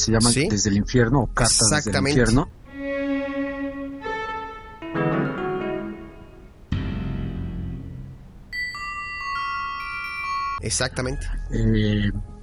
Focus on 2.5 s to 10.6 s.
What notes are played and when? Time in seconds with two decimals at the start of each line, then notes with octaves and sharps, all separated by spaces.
2.67 C#4
4.01 A4
4.82 E4
4.94 D3 E3 G#3 B3 G#4
5.11 D3 F#3 G3 C4 E4
5.25 F6
5.38 F#4
5.60 G#3 E4 F#4
6.72 F1 C2 F#2
8.53 B6
8.75 D6
9.21 C#6
9.35 F6
9.80 D7
10.04 D7
10.24 C#6